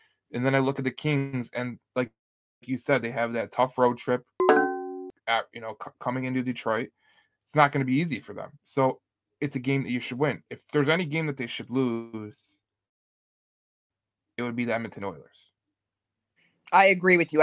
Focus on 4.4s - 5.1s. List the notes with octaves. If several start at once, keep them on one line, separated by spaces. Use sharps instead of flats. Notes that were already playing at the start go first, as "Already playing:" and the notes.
Already playing: F#4
D3
C#4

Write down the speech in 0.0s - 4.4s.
And then I look at the Kings, and like you said, they have that tough road trip